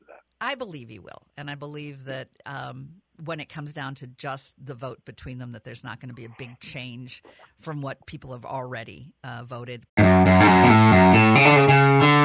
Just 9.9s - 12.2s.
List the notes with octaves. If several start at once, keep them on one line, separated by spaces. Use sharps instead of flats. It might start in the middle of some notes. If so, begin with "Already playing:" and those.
G#2
F#2
F#2
G#2
F#2
B2
A2
F#2
A2
C#3
D3
C#3
C#3
D3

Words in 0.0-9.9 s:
to that. I believe he will, and I believe that um, when it comes down to just the vote between them, that there's not going to be a big change from what people have already uh, voted.